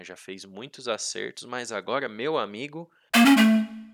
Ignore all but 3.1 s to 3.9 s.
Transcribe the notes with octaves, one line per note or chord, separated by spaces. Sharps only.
A#3
C#4
A3